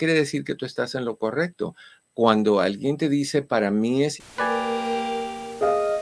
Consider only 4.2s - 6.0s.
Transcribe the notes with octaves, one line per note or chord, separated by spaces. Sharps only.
A#3 G4 A#4 B4 D5 G#5
G#4 D#5 F5